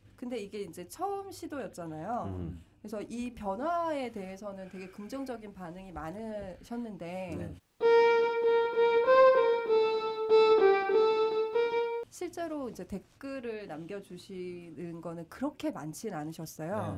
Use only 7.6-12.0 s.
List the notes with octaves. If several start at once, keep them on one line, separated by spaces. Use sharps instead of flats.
A#4
A#4
A#4
C5
A#4
A4
A4
G4
A4
A#4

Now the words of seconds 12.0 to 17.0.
실제로 이제 댓글을 남겨주시는 거는 그렇게 많지는 않으셨어요.